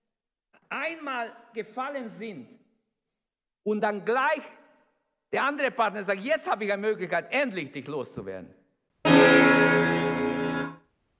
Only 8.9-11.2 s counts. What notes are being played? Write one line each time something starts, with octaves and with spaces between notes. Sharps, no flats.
E2 C#3 D#4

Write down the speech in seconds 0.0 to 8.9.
einmal gefallen sind und dann gleich der andere Partner sagt, jetzt habe ich eine Möglichkeit, endlich dich loszuwerden.